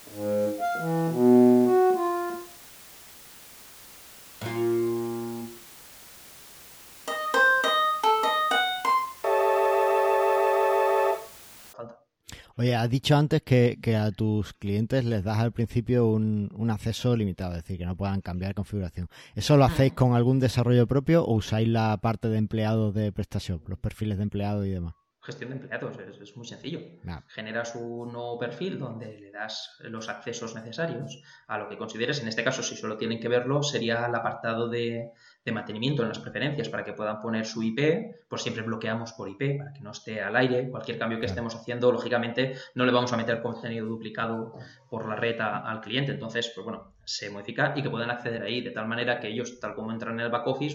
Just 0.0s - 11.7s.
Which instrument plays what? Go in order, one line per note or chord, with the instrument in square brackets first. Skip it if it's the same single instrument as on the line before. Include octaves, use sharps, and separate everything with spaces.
[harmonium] G#2
F5
E3
B2
F#4
F4
[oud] A#2 F4
[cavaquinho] D#5
C5
D#5
A4
D#5
F#5
C6
[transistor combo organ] G4 A4 C#5 D#5 E5 A5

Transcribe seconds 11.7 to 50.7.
falta. Oye, has dicho antes que, a tus clientes les das al principio un, un, acceso limitado, es decir, que no puedan cambiar configuración. ¿Eso lo hacéis con algún desarrollo propio o usáis la parte de empleados de PrestaShop, los perfiles de empleados y demás? Gestión de empleados, es, muy sencillo. Generas un nuevo perfil donde le das los accesos necesarios a lo que consideres. En este caso, si solo tienen que verlo, sería el apartado de, de mantenimiento en las preferencias para que puedan poner su IP, pues siempre bloqueamos por IP para que no esté al aire. Cualquier cambio que estemos haciendo, lógicamente, no le vamos a meter contenido duplicado por la red al cliente. Entonces, pues bueno, se modifica y que puedan acceder ahí de tal manera que ellos, tal como entran en el back office,